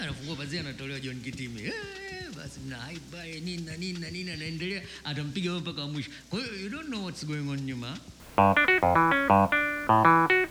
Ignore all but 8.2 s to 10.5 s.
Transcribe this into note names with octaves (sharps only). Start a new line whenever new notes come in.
G2
D4
F#4
F2
E3
C#4
G2
D4
A2
E3
F#4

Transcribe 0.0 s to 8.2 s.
Anafungua pazia, anatolewa John Kitime, eh, basi mna hype bae nini na nini na nini, anaendelea atampiga wewe mpaka mwisho. Kwa hiyo you don't know what's going on nyuma